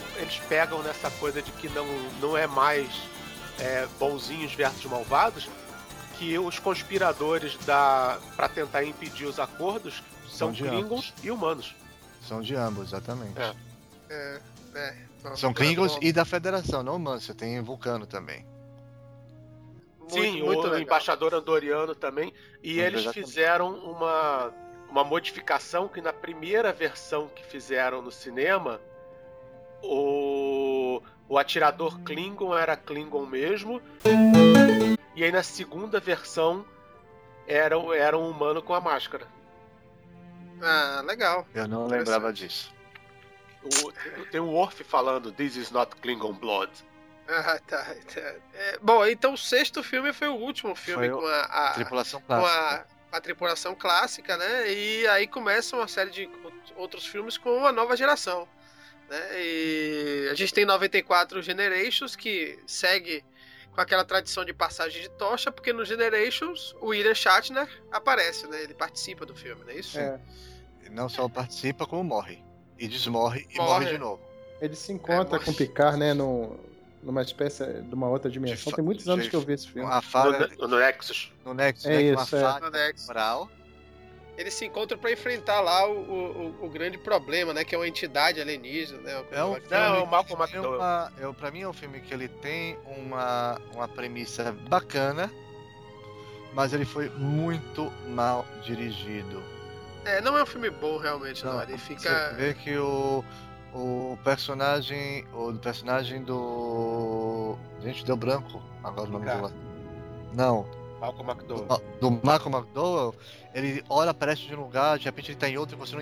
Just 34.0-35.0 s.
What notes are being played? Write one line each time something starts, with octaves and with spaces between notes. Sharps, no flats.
A3
E3
C#4
A4
A3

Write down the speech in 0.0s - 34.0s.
eles pegam nessa coisa de que não, não é mais é, bonzinhos versus malvados, que os conspiradores da para tentar impedir os acordos são São Klingons e humanos. São de ambos, exatamente. É. É, é. Nossa, São Klingons e da Federação, não humanos. Você tem Vulcano também. Muito, Sim, muito o legal. embaixador andoriano também. E Sim, eles exatamente. fizeram uma, uma modificação que na primeira versão que fizeram no cinema, o, o atirador Klingon era Klingon mesmo,